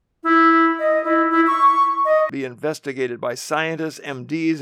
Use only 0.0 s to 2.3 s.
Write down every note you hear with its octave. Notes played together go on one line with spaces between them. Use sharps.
E4
D#5
E4
E4
C#6
D#5